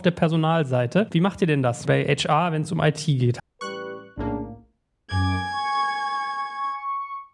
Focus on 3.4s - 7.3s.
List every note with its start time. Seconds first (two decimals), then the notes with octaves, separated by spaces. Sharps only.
3.61 A1 G3 B4 C#6 F#6
4.18 A#1 A2 C#3 A#3 D4
5.09 F#2 G#5 D6 G#6
5.52 C#6